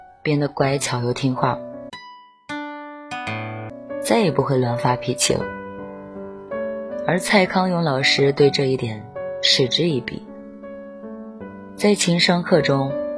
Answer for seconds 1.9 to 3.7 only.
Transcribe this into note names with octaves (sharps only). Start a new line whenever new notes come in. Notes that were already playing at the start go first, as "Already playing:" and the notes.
B5
D4
B3
A2